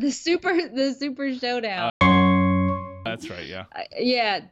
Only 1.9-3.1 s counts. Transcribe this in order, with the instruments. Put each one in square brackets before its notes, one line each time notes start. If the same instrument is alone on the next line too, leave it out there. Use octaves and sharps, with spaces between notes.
[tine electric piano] F#2 C#5 C6 C#6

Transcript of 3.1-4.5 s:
Oh, that's right. Yeah. Uh, yeah.